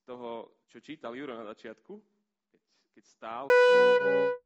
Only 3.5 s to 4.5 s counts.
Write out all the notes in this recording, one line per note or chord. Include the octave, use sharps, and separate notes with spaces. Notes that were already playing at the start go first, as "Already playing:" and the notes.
Already playing: B4
D3 F#3 B3
C#3 G3 C#4 B4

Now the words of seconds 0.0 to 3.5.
toho, čo čítal Juro na začiatku, keď, keď stál